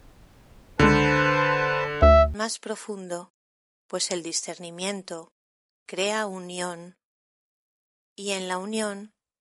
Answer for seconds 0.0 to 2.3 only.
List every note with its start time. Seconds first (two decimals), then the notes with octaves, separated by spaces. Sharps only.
0.79 C#2 D3 G#3 B4 C5 A5
2.02 D2 E5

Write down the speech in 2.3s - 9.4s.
más profundo pues el discernimiento crea unión y en la unión